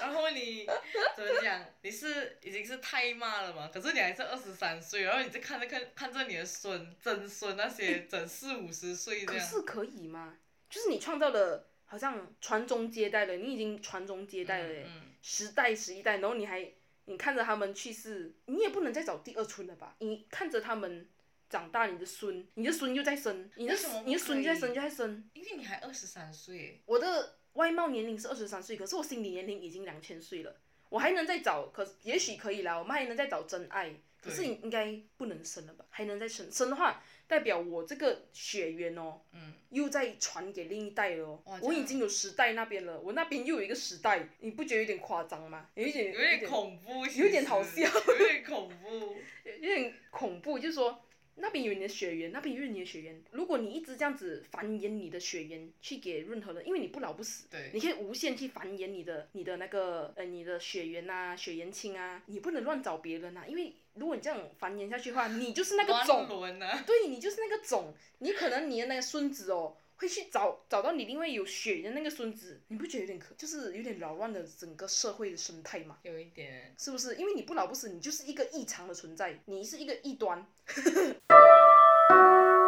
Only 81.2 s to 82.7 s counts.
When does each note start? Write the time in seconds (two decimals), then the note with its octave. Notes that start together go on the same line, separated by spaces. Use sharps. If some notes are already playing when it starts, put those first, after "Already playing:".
81.30 D5 E5
82.10 F#4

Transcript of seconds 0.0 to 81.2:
然后你怎么讲？你是已经是太妈了嘛？可是你还是二十三岁，然后你就看着看看着你的孙、曾孙那些整四五十岁这样。可是可以吗？就是你创造了，好像传宗接代了，你已经传宗接代了耶，嗯，十代十一代，然后你还你看着他们去世，你也不能再找第二春了吧？你看着他们长大，你的孙，你的孙又在生，你的你的孙就在生就在生，因为你还二十三岁，我的外貌年龄是二十三岁，可是我心理年龄已经两千岁了，我还能再找，可也许可以啦，我们还能再找真爱。可是你应该不能生了吧？还能再生，生的话代表我这个血缘哦，嗯，又再传给另一代了我已经有十代那边了，我那边又有一个时代，你不觉得有点夸张吗？有一点，有点恐怖，有点好笑有点恐怖。有点恐怖，就是说那边有你的血缘，那边有你的血缘。如果你一直这样子繁衍你的血缘去给任何人，因为你不老不死，对你可以无限去繁衍你的你的那个呃你的血缘呐、血缘亲啊，你不能乱找别人啊，因为如果你这样繁衍下去的话，你就是那个种，对你就是那个种，你可能你的那个孙子哦。会去找找到你另外有血的那个孙子，你不觉得有点可，就是有点扰乱了整个社会的生态嘛？有一点，是不是？因为你不老不死，你就是一个异常的存在，你是一个异端，